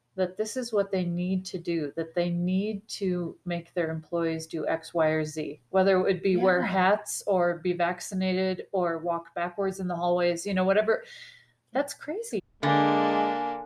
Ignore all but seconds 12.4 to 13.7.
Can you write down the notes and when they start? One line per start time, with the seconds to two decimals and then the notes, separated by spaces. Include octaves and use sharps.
12.63 D3 G#3 A#3 D4 G#5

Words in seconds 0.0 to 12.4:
that this is what they need to do, that they need to make their employees do X, Y, or Z, whether it would be wear hats or be vaccinated or walk backwards in the hallways, you know, whatever. That's crazy.